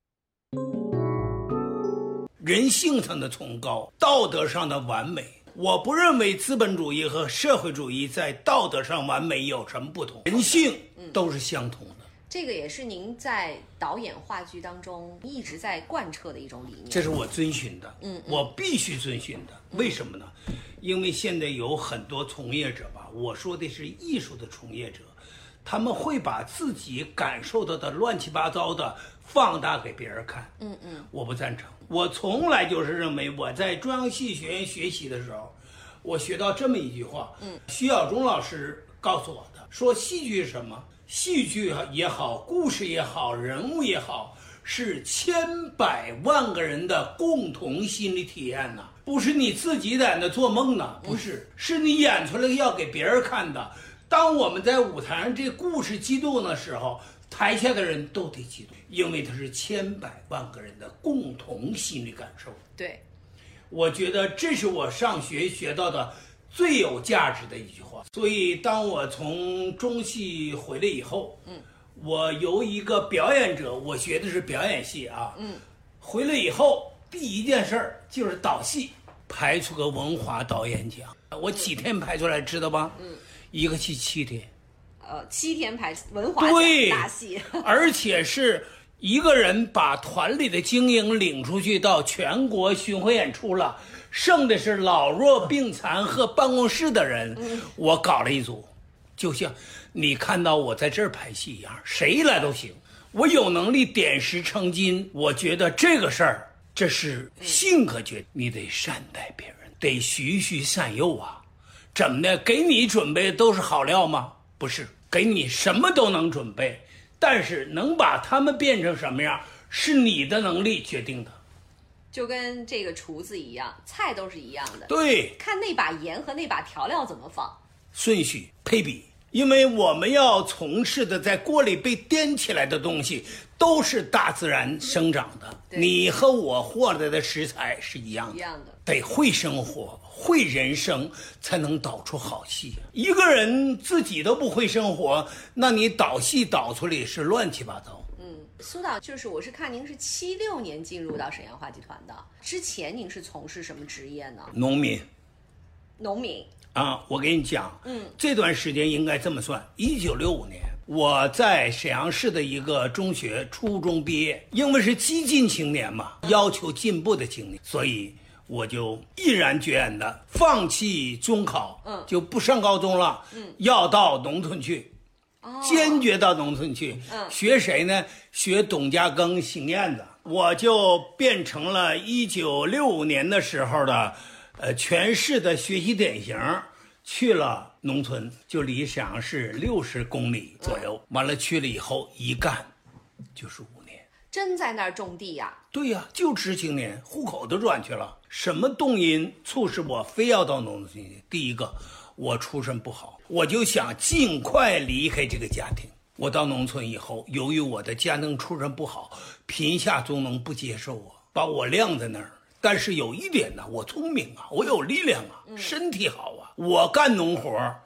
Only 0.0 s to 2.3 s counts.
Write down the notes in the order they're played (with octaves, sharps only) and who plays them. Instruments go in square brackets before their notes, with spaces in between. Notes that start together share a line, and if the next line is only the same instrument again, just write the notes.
[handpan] C#3 [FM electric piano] C4 C5
[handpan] G3 [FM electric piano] A#3
[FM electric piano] B2 D#4 [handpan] E4 F#4
[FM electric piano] A1
[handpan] C#3 B3 A4 [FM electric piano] D#6
[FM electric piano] G4